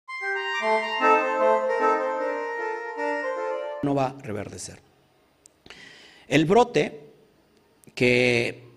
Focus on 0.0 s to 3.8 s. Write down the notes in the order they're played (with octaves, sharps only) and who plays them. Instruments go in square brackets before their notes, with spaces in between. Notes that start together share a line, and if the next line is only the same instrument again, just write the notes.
[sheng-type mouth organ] C6
G4
A#5
D6
A3 C6
A#5
C4 D#4 A4 A5
C5
A3 C5
A#4
C4 D#4 A4
C5
D4 A#4
F4 A4
D4 A#4
C5
F4 A4
D5